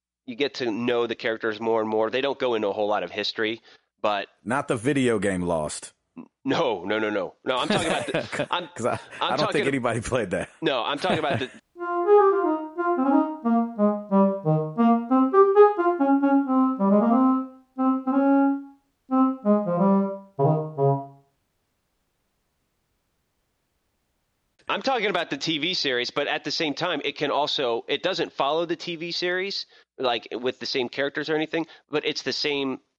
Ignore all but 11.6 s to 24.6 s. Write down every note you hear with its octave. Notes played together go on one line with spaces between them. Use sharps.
F4
G#4
G4
F4
D#4
F4
C4
C#4
D#4
A#3
G#3
G3
D#3
A#3
C4
G4
G#4
F4
C#4
C#4
C4
G3
G#3
A#3
C4
C4
C4
C#4
C4
G#3
F3
G3
C#3
D#3
C#3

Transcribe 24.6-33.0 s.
I'm talking about the TV series, but at the same time, it can also. It doesn't follow the TV series like with the same characters or anything, but it's the same.